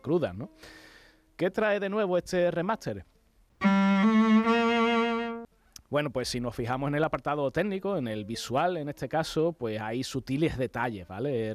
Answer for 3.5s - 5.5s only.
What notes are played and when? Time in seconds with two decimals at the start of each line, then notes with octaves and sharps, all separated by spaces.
3.61 G3
4.03 A3
4.46 A#3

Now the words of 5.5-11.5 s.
Bueno, pues si nos fijamos en el apartado técnico, en el visual en este caso, pues hay sutiles detalles, ¿vale?